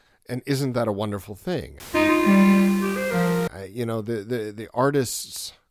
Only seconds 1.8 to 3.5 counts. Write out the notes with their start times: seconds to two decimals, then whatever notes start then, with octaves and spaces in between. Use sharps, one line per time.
1.94 D#4 F4
2.09 F4
2.23 G3
2.82 G4
2.97 C5
3.11 F3 A#4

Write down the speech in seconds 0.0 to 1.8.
and isn't that a wonderful thing?